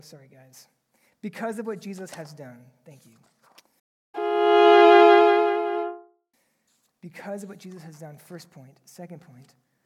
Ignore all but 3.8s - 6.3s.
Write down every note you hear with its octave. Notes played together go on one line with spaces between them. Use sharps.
F4 G#4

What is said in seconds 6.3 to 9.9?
Because of what Jesus has done. First point. Second point.